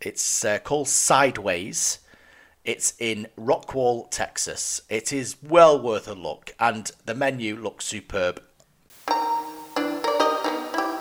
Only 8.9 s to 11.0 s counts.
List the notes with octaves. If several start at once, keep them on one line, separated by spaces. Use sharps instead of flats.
D#3 A#5
E3 D4
A#4 D5
G4 A#4 D#5
B3 C#4 D#4
E4 G4